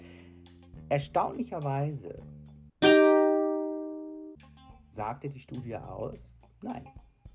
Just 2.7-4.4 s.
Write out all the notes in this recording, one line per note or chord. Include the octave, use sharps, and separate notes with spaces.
D#4 G4 G5 A#5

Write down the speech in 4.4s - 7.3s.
sagte die Studie aus, nein,